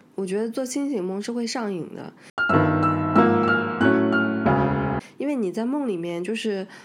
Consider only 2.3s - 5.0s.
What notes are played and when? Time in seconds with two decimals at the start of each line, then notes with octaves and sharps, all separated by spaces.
2.38 F6
2.49 G1 G2 D#3 E6
2.83 E6
3.16 G#2 F3 A#3 E6
3.43 E6
3.48 F6
3.80 A2 F#3 A3 C#4 F#6
4.12 F6
4.45 E1 D2 C#3